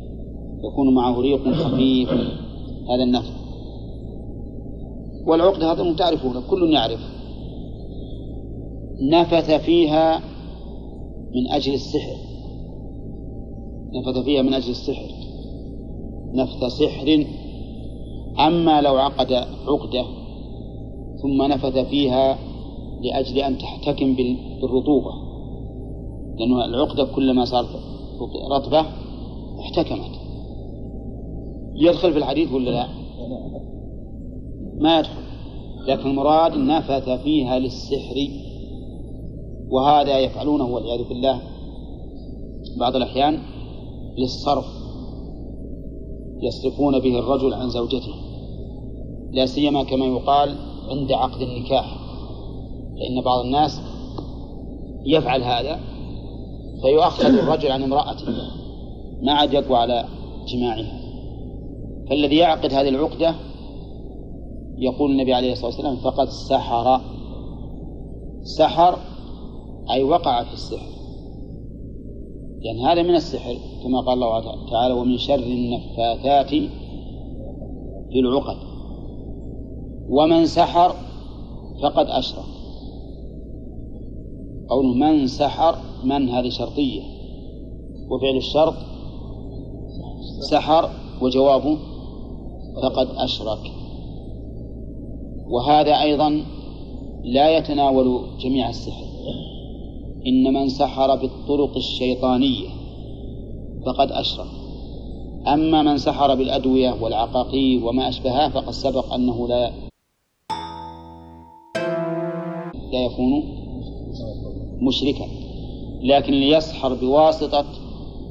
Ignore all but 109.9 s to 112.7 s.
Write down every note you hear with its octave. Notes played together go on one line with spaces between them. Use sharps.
E2 A5 A#5
E3 F3 E4 C5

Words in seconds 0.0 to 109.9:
يكون معه ريق خفيف. هذا النفث. والعقدة هذا تعرفونه كل يعرف. نفث فيها من أجل السحر. نفث فيها من أجل السحر نفث سحر أما لو عقد عقدة ثم نفث فيها لأجل أن تحتكم بالرطوبة لأن العقدة كلما صارت رطبة احتكمت. يدخل في الحديث ولا لا؟ ما يدخل. لكن المراد نفث فيها للسحر وهذا يفعلونه والعياذ بالله. بعض الأحيان للصرف يصرفون به الرجل عن زوجته لا سيما كما يقال عند عقد النكاح فإن بعض الناس يفعل هذا فيؤخذ الرجل عن امرأته ما عاد يقوى على جماعها. فالذي يعقد هذه العقدة يقول النبي عليه الصلاة والسلام فقد سحر. سحر أي وقع في السحر. لأن يعني هذا من السحر كما قال الله تعالى ومن شر النفاثات في العقد. ومن سحر فقد أشرك. قوله من سحر من هذه شرطية؟ وفعل الشرط سحر وجوابه فقد أشرك. وهذا أيضا لا يتناول جميع السحر. إن من سحر بالطرق الشيطانية فقد أشرك. أما من سحر بالأدوية والعقاقير وما أشبهها فقد سبق أنه لا